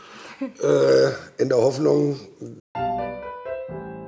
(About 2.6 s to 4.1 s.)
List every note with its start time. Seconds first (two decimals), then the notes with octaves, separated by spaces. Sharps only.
2.75 B1 B2 G3 F5 A5
2.98 B4 D5
3.22 B4
3.45 C5 E5
3.69 A1 A2 E3 G3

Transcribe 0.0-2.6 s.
äh, in der Hoffnung,